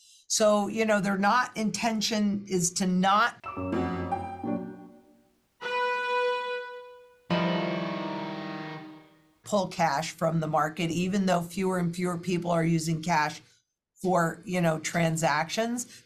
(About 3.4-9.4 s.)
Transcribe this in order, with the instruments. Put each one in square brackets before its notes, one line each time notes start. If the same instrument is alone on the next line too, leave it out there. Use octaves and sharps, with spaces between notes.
[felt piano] D6 E6 E7
F#2
[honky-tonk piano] F2 C4 F#4
G5
[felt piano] A#2 F#3 D4
[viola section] B4
[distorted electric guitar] D#3 B4 [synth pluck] F3 [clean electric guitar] G3 E4 D#5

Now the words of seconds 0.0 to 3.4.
So, you know, their not intention is to not